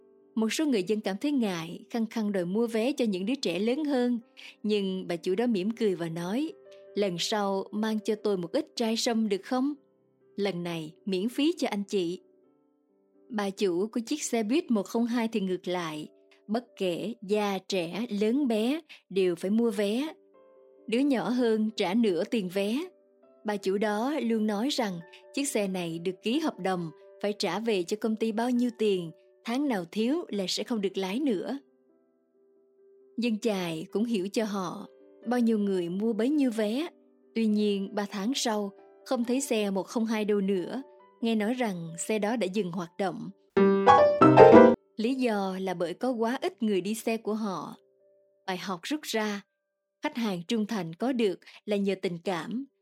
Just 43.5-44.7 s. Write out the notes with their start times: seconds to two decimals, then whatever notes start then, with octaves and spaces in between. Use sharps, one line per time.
43.57 G3
43.86 B4 G5 G#5 C#6
43.98 D5
44.21 C3 D#4 E6
44.37 A4 A#4 C5 D#5 G5 A5
44.52 A#3 E4 G4 B4 C5